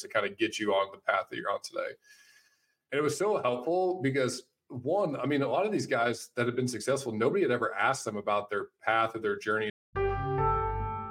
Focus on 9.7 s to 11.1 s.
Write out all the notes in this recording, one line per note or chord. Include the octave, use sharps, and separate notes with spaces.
G1 G4
C#3
G1 A4
G1
A3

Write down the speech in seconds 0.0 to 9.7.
to kind of get you on the path that you're on today? And it was so helpful because one, I mean, a lot of these guys that have been successful, nobody had ever asked them about their path or their journey.